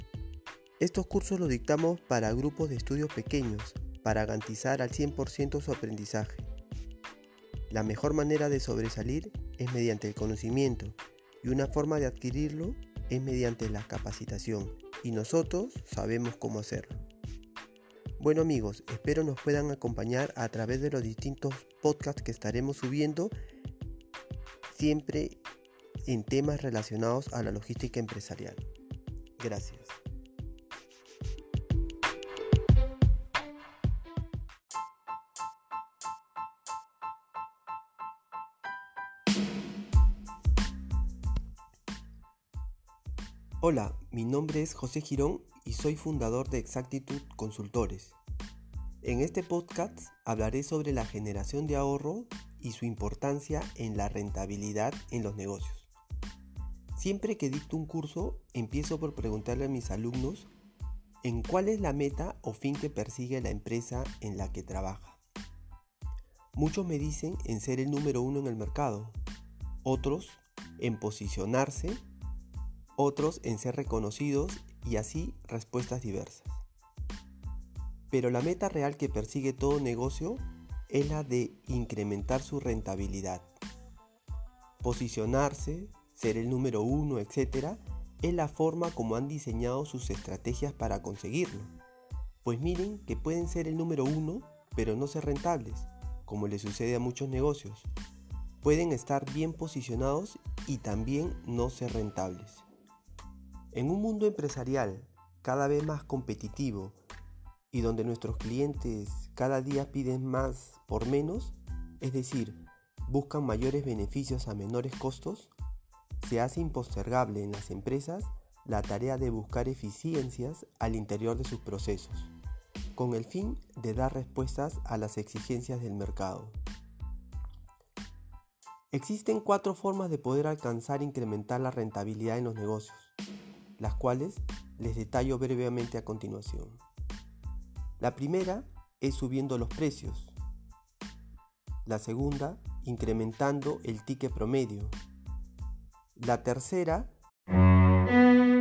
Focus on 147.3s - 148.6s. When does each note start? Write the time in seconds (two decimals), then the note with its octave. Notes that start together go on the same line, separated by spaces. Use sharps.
147.48 F#2
148.09 B3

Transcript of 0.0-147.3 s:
Estos cursos los dictamos para grupos de estudios pequeños para garantizar al 100% su aprendizaje. La mejor manera de sobresalir es mediante el conocimiento y una forma de adquirirlo es mediante la capacitación y nosotros sabemos cómo hacerlo. Bueno amigos, espero nos puedan acompañar a través de los distintos podcasts que estaremos subiendo, siempre en temas relacionados a la logística empresarial. Gracias. Hola, mi nombre es José Girón y soy fundador de Exactitud Consultores. En este podcast hablaré sobre la generación de ahorro y su importancia en la rentabilidad en los negocios. Siempre que dicto un curso, empiezo por preguntarle a mis alumnos en cuál es la meta o fin que persigue la empresa en la que trabaja. Muchos me dicen en ser el número uno en el mercado, otros en posicionarse otros en ser reconocidos y así respuestas diversas. Pero la meta real que persigue todo negocio es la de incrementar su rentabilidad. Posicionarse, ser el número uno, etc., es la forma como han diseñado sus estrategias para conseguirlo. Pues miren que pueden ser el número uno, pero no ser rentables, como le sucede a muchos negocios. Pueden estar bien posicionados y también no ser rentables. En un mundo empresarial cada vez más competitivo y donde nuestros clientes cada día piden más por menos, es decir, buscan mayores beneficios a menores costos, se hace impostergable en las empresas la tarea de buscar eficiencias al interior de sus procesos, con el fin de dar respuestas a las exigencias del mercado. Existen cuatro formas de poder alcanzar e incrementar la rentabilidad en los negocios las cuales les detallo brevemente a continuación. La primera es subiendo los precios. La segunda, incrementando el ticket promedio. La tercera,